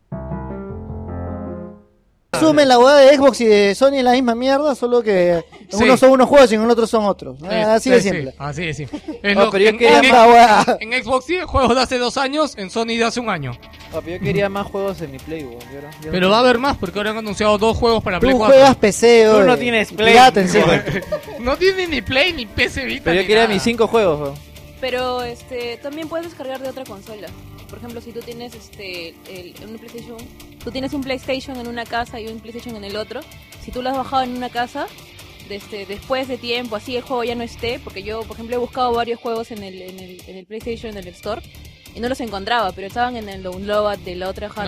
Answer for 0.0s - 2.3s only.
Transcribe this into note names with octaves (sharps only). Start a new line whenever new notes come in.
C2
C2
G3
F1
F1
F2
G#3
F3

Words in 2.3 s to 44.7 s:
resumen, la hueá de Xbox y de Sony es la misma mierda, solo que Sí. unos son unos juegos y en el otro son otros. Sí, Ah, Así sí, de sí, simple. así de simple. Es No, lo- pero yo en, quería en- en Xbox sí, juegos de hace dos años, en Sony de hace un año. Papi, yo quería más juegos en mi Play, weón. Yo no- yo no Pero va a haber más, porque ahora han anunciado dos juegos para Play Tú 4. juegas PC, Tú no tienes Play. Pirata. No tiene ni Play, ni PC Vita, Pero yo ni quería nada. mis cinco juegos. Pero este también puedes descargar de otra consola. Por ejemplo, si tú tienes este el, un PlayStation, tú tienes un PlayStation en una casa y un PlayStation en el otro, si tú lo has bajado en una casa, este, después de tiempo, así el juego ya no esté, porque yo, por ejemplo, he buscado varios juegos en el, en el, en el PlayStation, en el Store, y no los encontraba, pero estaban en el download de la otra En jato.